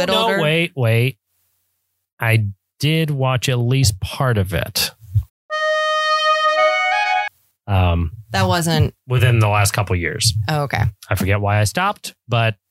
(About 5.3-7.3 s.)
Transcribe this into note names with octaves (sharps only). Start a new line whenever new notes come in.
D#5
D#5
F#5
G#5
F#5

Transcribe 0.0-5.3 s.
bit no, older. wait, wait. I did watch at least part of it.